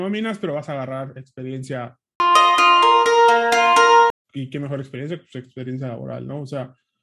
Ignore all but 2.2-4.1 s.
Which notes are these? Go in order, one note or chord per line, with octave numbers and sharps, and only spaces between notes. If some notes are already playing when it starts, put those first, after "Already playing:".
Already playing: F4
D#5
F4
A#4
A#4
A#3
F4
A#4